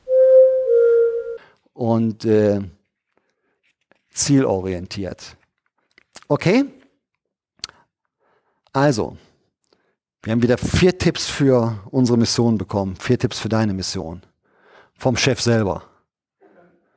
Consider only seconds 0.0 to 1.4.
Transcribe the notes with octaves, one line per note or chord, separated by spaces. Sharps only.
C5
A#4